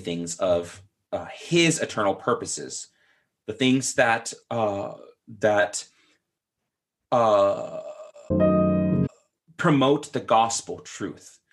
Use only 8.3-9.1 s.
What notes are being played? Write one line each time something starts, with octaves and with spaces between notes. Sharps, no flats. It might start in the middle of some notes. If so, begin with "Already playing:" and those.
Already playing: F#2 D#3 A3 C5
D#5
C#3 F3 A#3